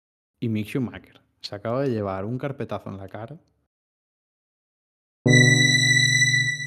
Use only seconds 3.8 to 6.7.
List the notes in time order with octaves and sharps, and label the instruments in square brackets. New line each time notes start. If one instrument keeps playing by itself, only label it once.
[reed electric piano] B2 D3 [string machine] B6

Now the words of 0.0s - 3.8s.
Y Mick Schumacher se acaba de llevar un carpetazo en la cara